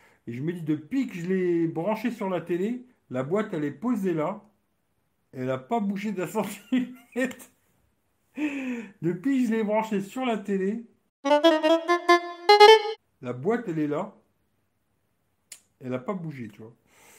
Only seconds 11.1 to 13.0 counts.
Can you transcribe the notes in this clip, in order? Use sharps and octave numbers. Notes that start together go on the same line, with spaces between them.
C#4
D4
E4
D#4
D#4
E4
F4
F4
G#4
G#4
A4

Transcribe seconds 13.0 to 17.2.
la boîte elle est là, elle n'a pas bougé, tu vois.